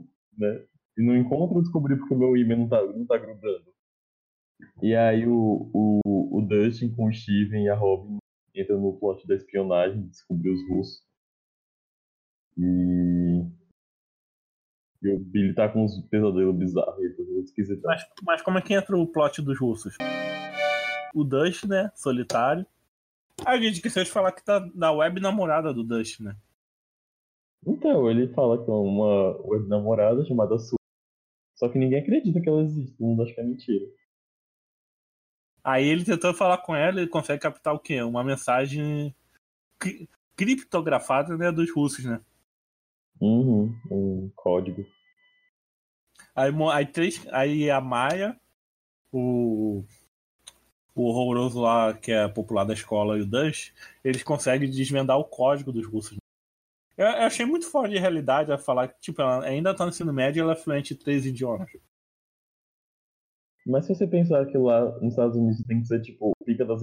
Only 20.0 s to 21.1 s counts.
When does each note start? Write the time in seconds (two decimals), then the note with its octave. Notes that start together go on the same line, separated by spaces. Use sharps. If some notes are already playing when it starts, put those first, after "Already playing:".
Already playing: D3 F#3 C4 D#5 G5
20.52 D5 F#5